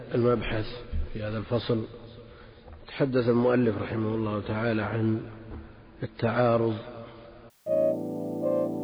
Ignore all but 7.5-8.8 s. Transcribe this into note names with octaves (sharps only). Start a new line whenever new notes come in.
A2 E3 G3 B3 D4 C#5 D#5
C5 D5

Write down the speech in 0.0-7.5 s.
المبحث في هذا الفصل تحدث المؤلف رحمه الله تعالى عن التعارض